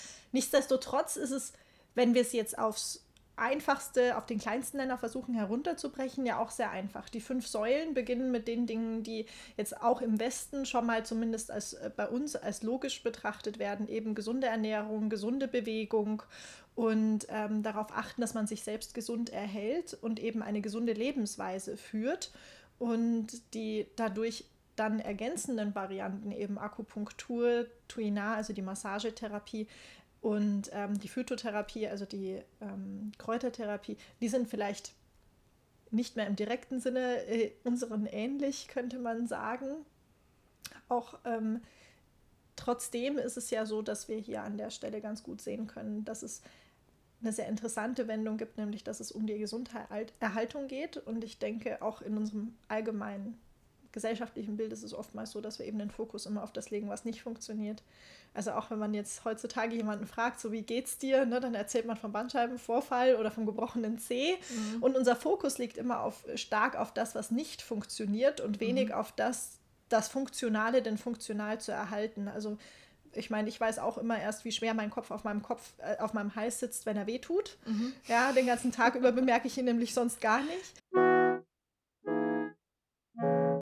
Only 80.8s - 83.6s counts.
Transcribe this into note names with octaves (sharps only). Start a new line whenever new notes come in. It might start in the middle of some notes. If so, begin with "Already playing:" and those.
E3 B3 F#4
E3 A#3 D#4 G#4
C#3 E3 A#3